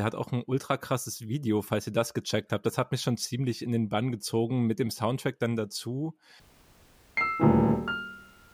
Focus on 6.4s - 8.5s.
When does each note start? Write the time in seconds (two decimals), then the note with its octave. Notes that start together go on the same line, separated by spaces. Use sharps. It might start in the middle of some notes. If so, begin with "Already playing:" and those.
7.17 E6 C7
7.39 D#1 D2 E3
7.88 F6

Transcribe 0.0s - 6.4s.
Der hat auch ein ultra krasses Video, falls ihr das gecheckt habt. Das hat mich schon ziemlich in den Bann gezogen mit dem Soundtrack dann dazu.